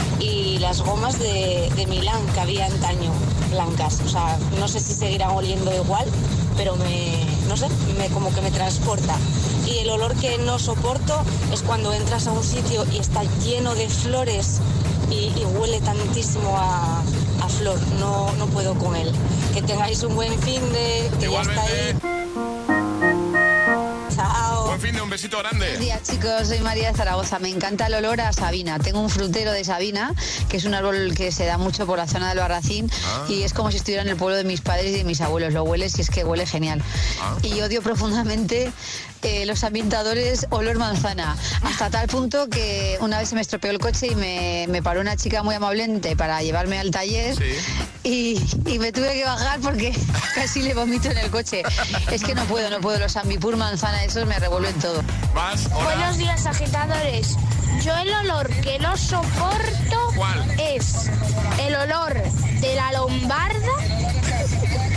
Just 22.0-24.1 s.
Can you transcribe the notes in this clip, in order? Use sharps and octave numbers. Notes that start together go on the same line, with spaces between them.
F4 F5
A#3
G#2 D#5
F3 D#5
F4 D#5
A#3